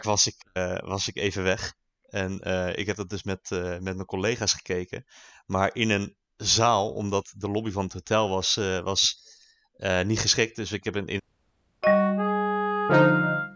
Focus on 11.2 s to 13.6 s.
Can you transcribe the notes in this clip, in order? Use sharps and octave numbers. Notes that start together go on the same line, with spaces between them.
G3 F#4 D#5
G#4
D3 F3 D#4 F5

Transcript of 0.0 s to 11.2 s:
was ik, was ik even weg. En ik heb dat dus met, met mijn collega's gekeken. Maar in een zaal, omdat de lobby van het hotel was, was uh, niet geschikt. Dus ik heb in, in